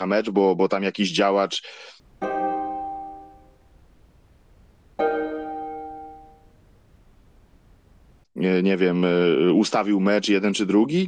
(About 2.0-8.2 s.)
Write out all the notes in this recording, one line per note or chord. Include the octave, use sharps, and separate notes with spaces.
D#4 G4 C5 G5
D#4 A#4 D#5 G5